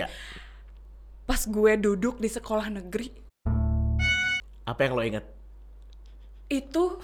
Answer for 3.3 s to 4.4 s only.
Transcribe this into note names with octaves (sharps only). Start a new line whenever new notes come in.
D1 A2
F#5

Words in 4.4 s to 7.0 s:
Apa yang lo inget? itu